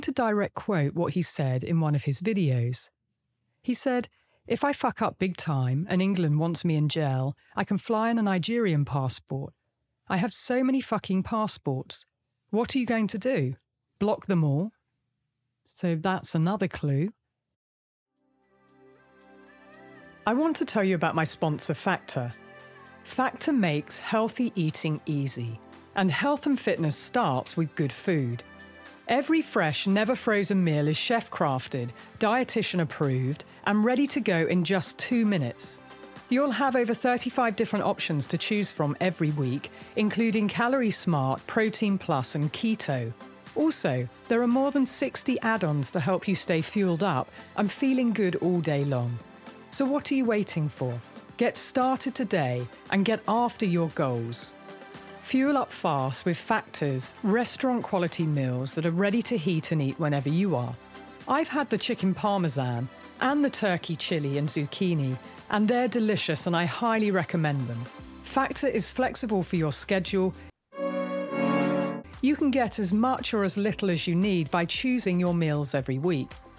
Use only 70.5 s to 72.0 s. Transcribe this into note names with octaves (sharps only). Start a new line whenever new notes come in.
F#3 B3 D4 C#5
D3 F#3 A#3 C#4 C#5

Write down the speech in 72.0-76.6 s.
You can get as much or as little as you need by choosing your meals every week.